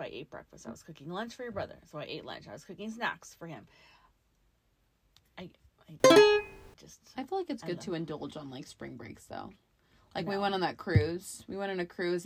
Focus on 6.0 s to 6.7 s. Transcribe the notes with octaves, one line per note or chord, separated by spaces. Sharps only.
C5
E4
G#4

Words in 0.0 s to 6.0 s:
so I ate breakfast. I was cooking lunch for your brother, so I ate lunch. I was cooking snacks for him. I